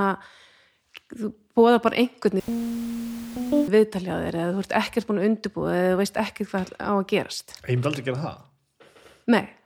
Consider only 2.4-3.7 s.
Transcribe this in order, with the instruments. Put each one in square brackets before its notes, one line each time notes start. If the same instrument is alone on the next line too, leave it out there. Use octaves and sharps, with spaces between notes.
[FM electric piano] A#3
B3
D4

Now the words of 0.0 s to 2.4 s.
að þú bóða bara einhvern